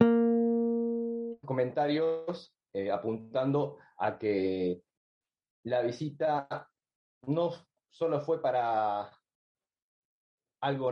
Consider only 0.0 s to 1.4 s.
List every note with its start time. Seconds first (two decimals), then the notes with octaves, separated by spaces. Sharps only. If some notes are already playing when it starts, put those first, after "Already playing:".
0.01 A#3